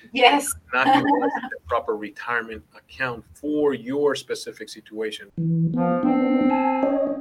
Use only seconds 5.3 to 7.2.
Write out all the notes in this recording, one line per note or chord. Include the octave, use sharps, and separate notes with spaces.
E3
F3 B3
B3 C4 D4
G#5 A5
C#4 C#5 D#5